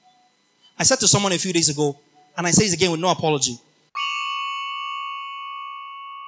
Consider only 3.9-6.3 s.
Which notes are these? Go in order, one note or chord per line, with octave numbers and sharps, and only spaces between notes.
C#6 D6 C#7 D#7 F7 F#7